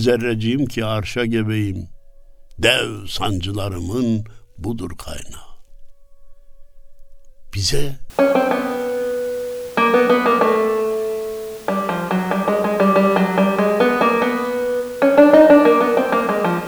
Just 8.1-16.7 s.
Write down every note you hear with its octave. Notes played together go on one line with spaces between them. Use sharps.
C#4
C4
B3
A#3
B3
B3
A#3
A3
G3
F3
F#3
G3
G#3
G#3
G3
G3
F#3
G3
G#3
B3
A#3
B3
C#4
D4
D#4
D4
A#3
B3
C4
A#3
G#3
F3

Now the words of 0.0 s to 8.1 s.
zerreciğim ki arşa gebeyim, dev sancılarımın budur kaynağı. Bize,